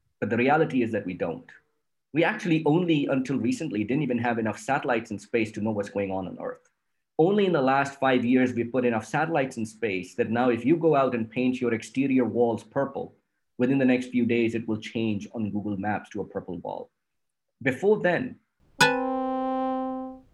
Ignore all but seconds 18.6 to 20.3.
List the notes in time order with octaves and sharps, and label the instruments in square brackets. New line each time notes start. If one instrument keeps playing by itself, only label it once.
[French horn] C4 [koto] B4 G#5 A5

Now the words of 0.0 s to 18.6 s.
but the reality is that we don't we actually only until recently didn't even have enough satellites in space to know what's going on on Earth. Only in the last five years, we put enough satellites in space that now, if you go out and paint your exterior walls purple, within the next few days, it will change on Google Maps to a purple ball. Before then,